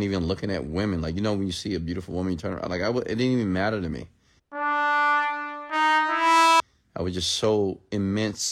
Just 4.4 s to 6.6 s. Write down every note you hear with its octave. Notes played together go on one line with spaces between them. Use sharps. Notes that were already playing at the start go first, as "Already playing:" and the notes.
D4
D#4
E4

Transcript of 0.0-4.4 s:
even looking at women. Like you know, when you see a beautiful woman, you turn around. Like I, it didn't even matter to me.